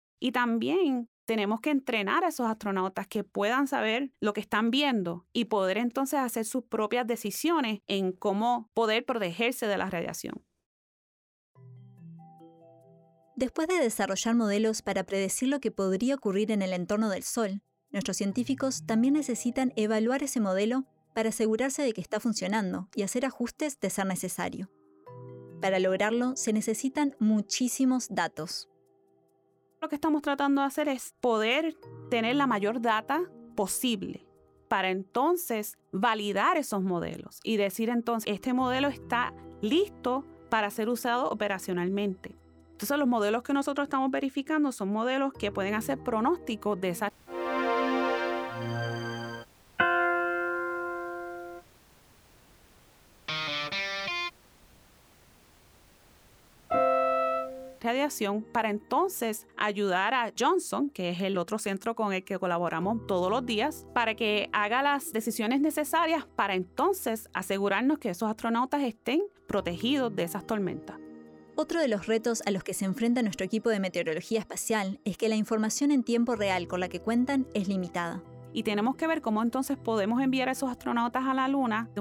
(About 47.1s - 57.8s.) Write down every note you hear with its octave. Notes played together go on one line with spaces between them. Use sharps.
C4 F4 A#4 C5 D5
A#2 G6
F4 C5 F#5
D#3
D3
G3
F4
C4 E5 F5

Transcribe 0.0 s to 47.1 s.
Y también tenemos que entrenar a esos astronautas que puedan saber lo que están viendo y poder entonces hacer sus propias decisiones en cómo poder protegerse de la radiación. Después de desarrollar modelos para predecir lo que podría ocurrir en el entorno del Sol, nuestros científicos también necesitan evaluar ese modelo para asegurarse de que está funcionando y hacer ajustes de ser necesario. Para lograrlo se necesitan muchísimos datos lo que estamos tratando de hacer es poder tener la mayor data posible para entonces validar esos modelos y decir entonces, este modelo está listo para ser usado operacionalmente. Entonces los modelos que nosotros estamos verificando son modelos que pueden hacer pronósticos de esa